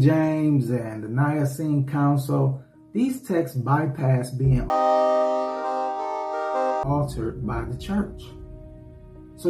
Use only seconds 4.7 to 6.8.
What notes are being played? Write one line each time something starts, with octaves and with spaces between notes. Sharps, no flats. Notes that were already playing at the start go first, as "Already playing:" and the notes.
Already playing: C4 D#4 G4 D#5
A4
A#4
C4 C5
A4
A#4
C4 C5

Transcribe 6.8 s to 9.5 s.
altered by the church. So